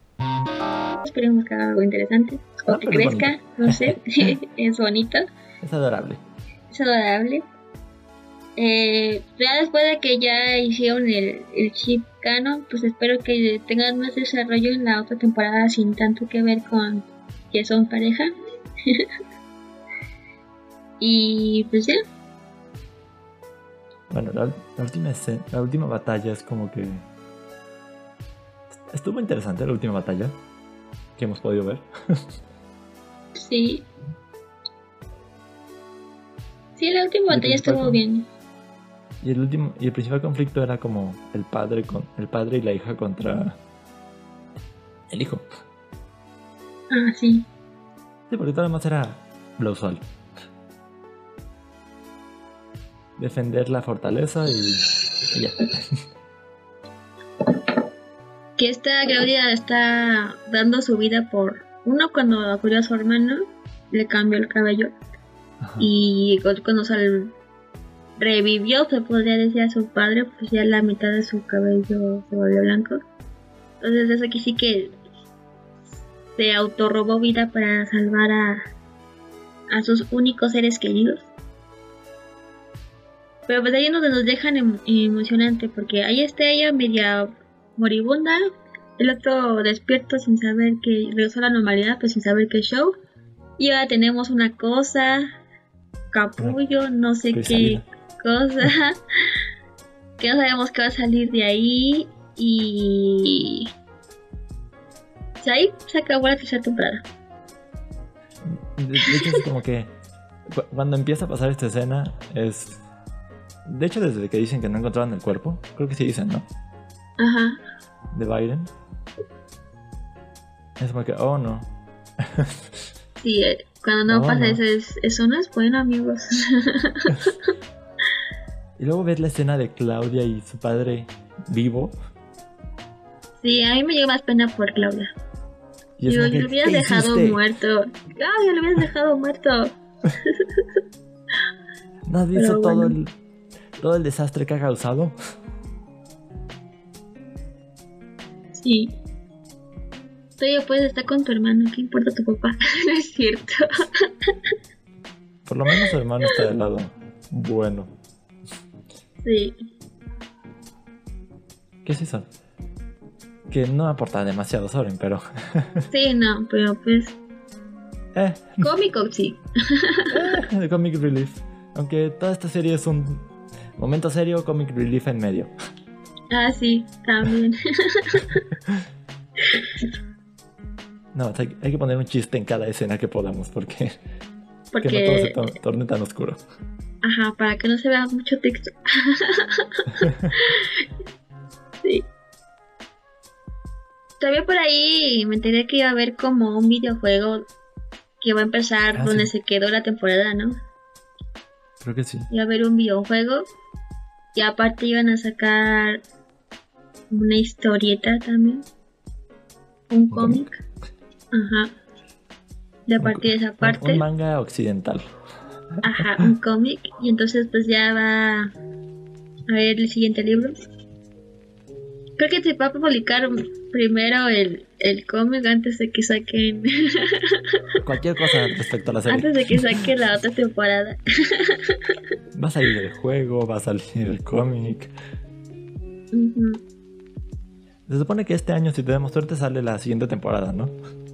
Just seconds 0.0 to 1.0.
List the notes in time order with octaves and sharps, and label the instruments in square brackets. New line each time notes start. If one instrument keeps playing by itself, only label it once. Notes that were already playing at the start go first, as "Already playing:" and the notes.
[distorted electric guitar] C3 [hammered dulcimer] A#5 C#6
[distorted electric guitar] D#4 F4 [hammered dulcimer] C#5 D#5
[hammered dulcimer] G3 E5 A5
A#4 F5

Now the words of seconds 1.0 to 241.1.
Esperemos que haga algo interesante. O Ah, que pero es crezca, no sé. es bonito. Es adorable. Es adorable. Eh, ya después de que ya hicieron el, el chip canon, pues espero que tengan más desarrollo en la otra temporada sin tanto que ver con que son pareja. y pues ya, Bueno, la, la última escena- la última batalla es como que estuvo interesante la última batalla que hemos podido ver. sí. Sí, la última batalla estuvo con- bien. Y el último y el principal conflicto era como el padre con el padre y la hija contra el hijo. Ah, sí. Sí, porque todo lo demás era lo usual. Defender la fortaleza y, y ya. Que esta Claudia está dando su vida por uno cuando acudió a su hermano, le cambió el cabello. Ajá. Y cu- cuando sal- revivió, se podría decir a su padre, pues ya la mitad de su cabello se volvió blanco. Entonces eso aquí sí que se autorrobó vida para salvar a, a sus únicos seres queridos. Pero pues ahí es donde nos dejan em- emocionante, porque ahí está ella media moribunda, el otro despierto sin saber que regresó a la normalidad, pues sin saber qué show. Y ahora tenemos una cosa, capullo, no sé qué cosa, que no sabemos qué va a salir de ahí y... pues ahí se acabó la tercera temporada. De, hecho, es como que cu- cuando empieza a pasar esta escena es. De hecho, desde que dicen que no encontraban el cuerpo, creo que sí dicen, ¿no? Ajá. De Biden. Es como que, oh no. Sí, eh, cuando no Oh, pasa no. eso, es, eso no es bueno, amigos. Y luego ves la escena de Claudia y su padre vivo. sí, a mí me dio más pena por Claudia. Y es Digo, como que, lo hubieras ¿qué dejado hiciste? muerto. Claudia, lo hubieras dejado muerto. ¿No has visto todo, el, todo el desastre que ha causado? Sí. Tú ya puedes estar con tu hermano, ¿qué importa tu papá? no es cierto. Por lo menos su hermano está del lado. Bueno. sí. ¿Qué es eso? Que no aporta demasiado Soren, pero. Sí, no, pero pues eh, cómico sí. eh, de Comic Relief. Aunque toda esta serie es un momento serio, Comic Relief en medio. Ah, sí, también. No, hay que poner un chiste en cada escena que podamos, porque que no todo se Porque, to- torne tan oscuro. ajá, para que no se vea mucho texto. sí. Todavía por ahí me enteré que iba a haber como un videojuego que va a empezar Ah, donde sí. se quedó la temporada, ¿no? Creo que sí. iba a haber un videojuego y aparte iban a sacar una historieta también un ¿Un cómic? ajá de a partir de esa parte Un, manga occidental. ajá un cómic y entonces pues ya va a ver el siguiente libro creo que se va a publicar primero el, el cómic antes de que saquen Cualquier cosa respecto a la serie. antes de que saquen la otra temporada Va a salir el juego, va a salir el cómic. Ujú. Se supone que este año, si tenemos suerte, sale la siguiente temporada, ¿no?